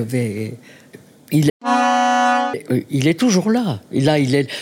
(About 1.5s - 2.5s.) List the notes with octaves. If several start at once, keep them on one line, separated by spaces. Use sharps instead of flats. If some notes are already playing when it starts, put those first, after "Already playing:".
B3 C#4